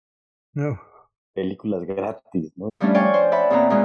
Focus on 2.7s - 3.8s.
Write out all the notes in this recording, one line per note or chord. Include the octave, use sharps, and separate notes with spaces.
F3 G3 A3 C#4 D4 E4
C#5 D5 F5 G5 G#5 C#6
C5
D5 E5 F#5 B5
E2 A#2 C4 A#5
E2 B2 G#3 F4 F#6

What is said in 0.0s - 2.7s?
No. Películas gratis, ¿no?